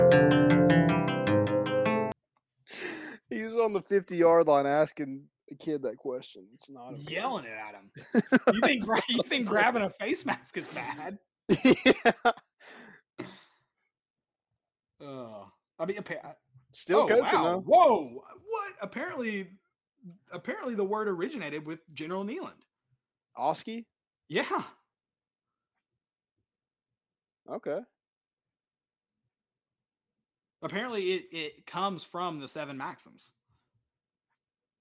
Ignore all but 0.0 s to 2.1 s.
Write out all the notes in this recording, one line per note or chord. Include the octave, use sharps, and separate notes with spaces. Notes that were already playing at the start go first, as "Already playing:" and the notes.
Already playing: F2 C3 A#3
D3
C4
F2
E3
G3
C4
G#2
G#2
C4
A3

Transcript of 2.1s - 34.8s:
He was on the 50 yard line asking a kid that question. It's not yelling it at him. You think you think grabbing a face mask is bad? yeah. Oh, I mean, Still oh, coaching wow. though. Whoa, what? Apparently, apparently the word originated with General Neyland. Oski? Yeah, Okay. apparently it it comes from the seven maxims.